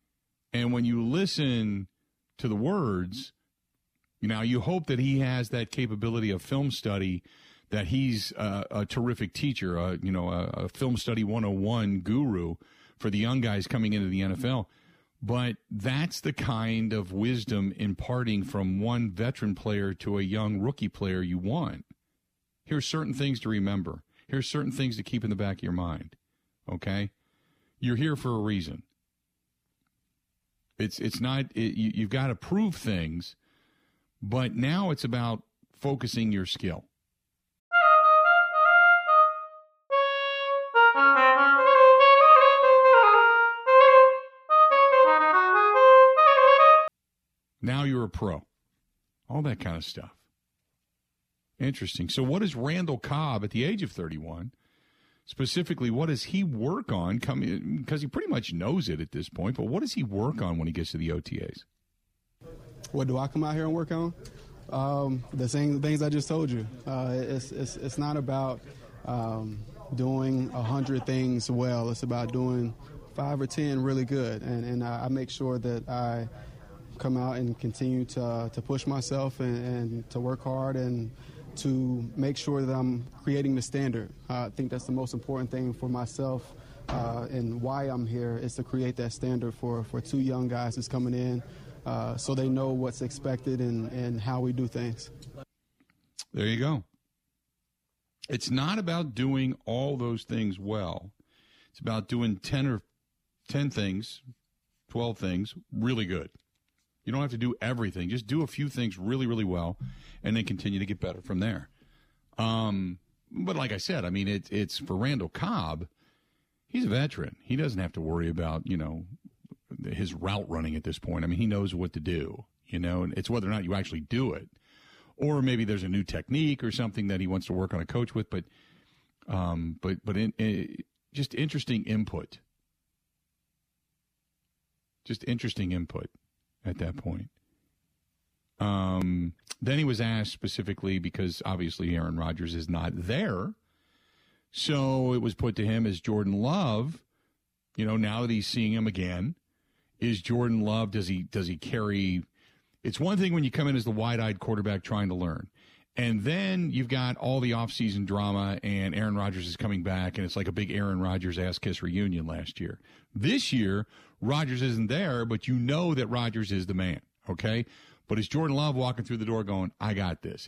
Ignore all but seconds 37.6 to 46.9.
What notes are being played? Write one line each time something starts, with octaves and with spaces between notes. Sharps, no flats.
F5
D#5
D#5
F5
D#5
F5
D#5
C#5
A#4
C#4
C4
C#4
C5
C#5
C5
C#5
C#5
D#5
C5
C#5
C5
C5
A#4
G#4
A#4
C5
C#5
C5
D#5
C#5
C5
D#4
D#4
F#4
G#4
C5
D#5
C#5
C5
C#5
D#5